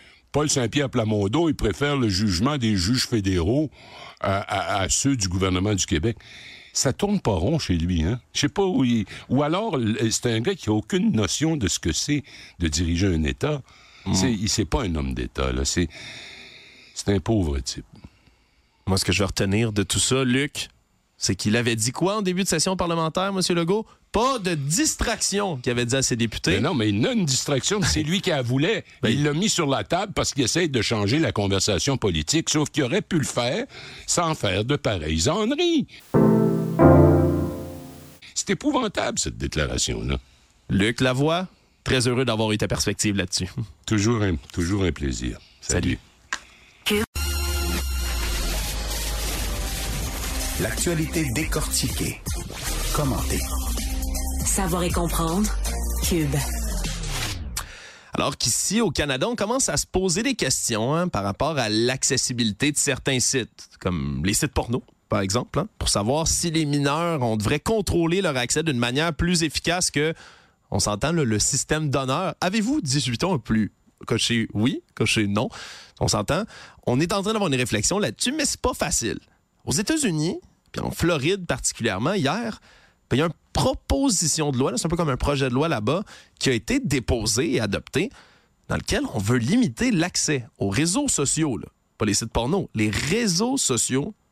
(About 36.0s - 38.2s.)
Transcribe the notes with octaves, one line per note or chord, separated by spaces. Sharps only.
C3 E3 A3
F2 D3 F3 C4 E4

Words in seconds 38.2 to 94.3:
C'est épouvantable, cette déclaration-là. Luc Lavoie, très heureux d'avoir eu ta perspective là-dessus. Toujours un, toujours un plaisir. Salut. L'actualité décortiquée commenter. Savoir et comprendre. Alors qu'ici, au Canada, on commence à se poser des questions hein, par rapport à l'accessibilité de certains sites, comme les sites porno, par exemple, hein, pour savoir si les mineurs, on devrait contrôler leur accès d'une manière plus efficace que, on s'entend, le système d'honneur. Avez-vous 18 ans ou plus? Coché oui, coché non. On s'entend? On est en train d'avoir une réflexion là-dessus, mais c'est pas facile. Aux États-Unis, puis en Floride particulièrement, hier, il y a une proposition de loi, c'est un peu comme un projet de loi là-bas, qui a été déposé et adopté, dans lequel on veut limiter l'accès aux réseaux sociaux, pas les sites porno, les réseaux sociaux